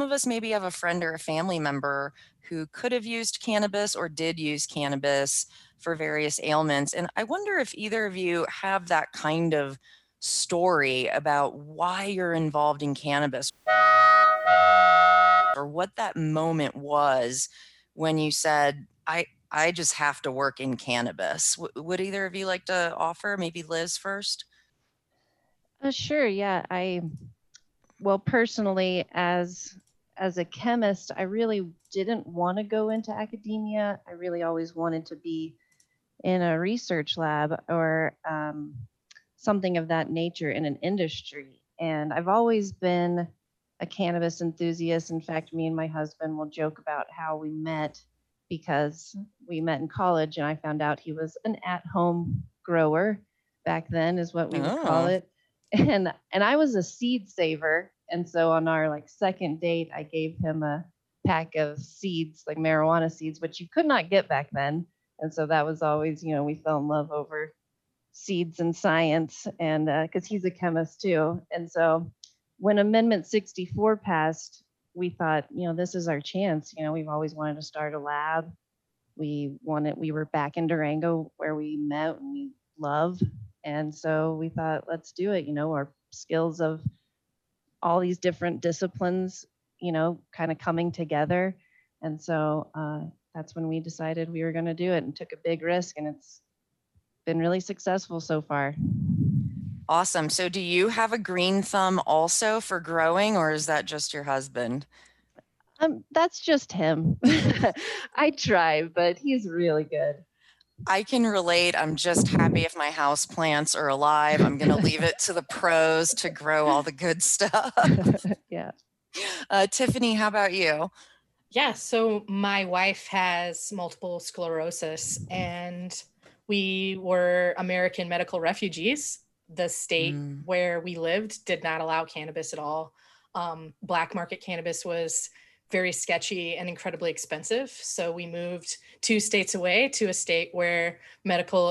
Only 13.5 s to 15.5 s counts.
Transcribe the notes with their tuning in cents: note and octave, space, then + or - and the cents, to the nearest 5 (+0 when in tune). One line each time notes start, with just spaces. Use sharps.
D#5 +20 F#5 +0
D#5 +45 F#5 -30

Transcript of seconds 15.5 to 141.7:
or what that moment was when you said, I, I just have to work in cannabis. W- would either of you like to offer? Maybe Liz first? Uh, sure. Yeah. I, well, personally, as as a chemist, I really didn't want to go into academia. I really always wanted to be in a research lab or um, something of that nature in an industry. And I've always been a cannabis enthusiast. In fact, me and my husband will joke about how we met because we met in college and I found out he was an at home grower back then, is what we would call oh. it. And, and I was a seed saver. And so on our like second date, I gave him a pack of seeds, like marijuana seeds, which you could not get back then. And so that was always you know we fell in love over seeds and science and because uh, he's a chemist too. And so when amendment 64 passed we thought you know this is our chance. You know we've always wanted to start a lab. We wanted we were back in durango where we met and we love. And so we thought let's do it. You know our skills of all these different disciplines you know kind of coming together. And so uh, that's when we decided we were going to do it and took a big risk and it's been really successful so far. Awesome. So do you have a green thumb also for growing or is that just your husband? Um that's just him. I try but he's really good I can relate. I'm just happy if my house plants are alive. I'm going to leave it to the pros to grow all the good stuff. yeah. Uh, Tiffany, how about you? Yeah, so my wife has multiple sclerosis, and we were American medical refugees. The state mm. where we lived did not allow cannabis at all. Um, black market cannabis was very sketchy and incredibly expensive. So we moved two states away to a state where medical